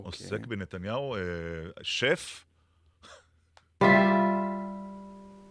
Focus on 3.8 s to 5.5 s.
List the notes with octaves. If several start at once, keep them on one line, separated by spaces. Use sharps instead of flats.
G3 F4 E5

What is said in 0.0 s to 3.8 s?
עוסק בנתניהו? אה, שף?